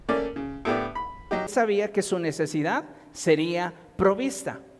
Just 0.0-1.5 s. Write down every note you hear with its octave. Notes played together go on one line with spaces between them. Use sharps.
A3 A#3 C#4 D5
C#3
A2 A3 B3 D4 G4
B5
F#3 D#4 G4